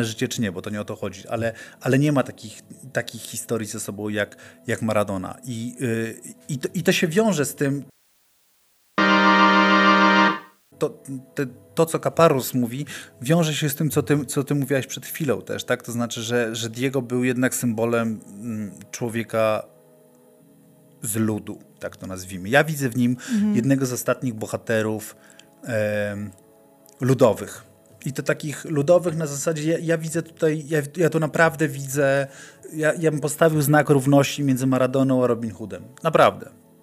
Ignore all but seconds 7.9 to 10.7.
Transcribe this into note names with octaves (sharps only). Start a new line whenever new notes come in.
G3 D#4 A#4 C5 D5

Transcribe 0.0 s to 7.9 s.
życie, czy nie, bo to nie o to chodzi, ale, ale nie ma takich, takich historii ze sobą jak, jak Maradona. I, yy, i, to, I to się wiąże z tym,